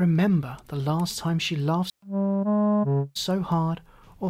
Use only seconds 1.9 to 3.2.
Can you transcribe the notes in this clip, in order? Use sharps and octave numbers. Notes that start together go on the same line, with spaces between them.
G3
G#3
C#3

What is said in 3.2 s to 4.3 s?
so hard or